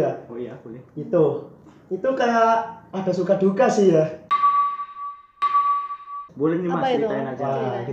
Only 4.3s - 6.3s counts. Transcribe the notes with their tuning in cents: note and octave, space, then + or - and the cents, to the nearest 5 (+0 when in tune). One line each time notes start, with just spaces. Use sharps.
D6 -45
D6 -45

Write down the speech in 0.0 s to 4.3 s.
ya. Oh iya, boleh. itu. Itu kayak ada suka duka sih ya